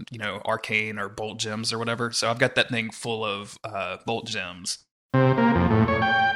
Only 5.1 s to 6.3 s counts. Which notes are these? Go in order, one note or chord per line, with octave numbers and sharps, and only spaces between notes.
C3
A#3
F2
A2
C#5
G5